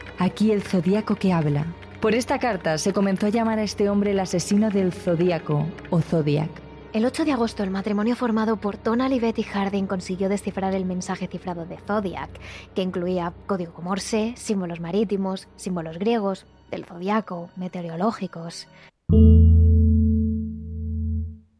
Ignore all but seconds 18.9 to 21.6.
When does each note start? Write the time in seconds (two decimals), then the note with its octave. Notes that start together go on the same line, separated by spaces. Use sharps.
19.09 E2 A3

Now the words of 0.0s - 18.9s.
aquí el zodíaco que habla. Por esta carta se comenzó a llamar a este hombre el asesino del zodíaco o Zodiac. El 8 de agosto, el matrimonio formado por Donald y Betty Harding consiguió descifrar el mensaje cifrado de Zodiac, que incluía código Morse, símbolos marítimos, símbolos griegos, del zodiaco, meteorológicos,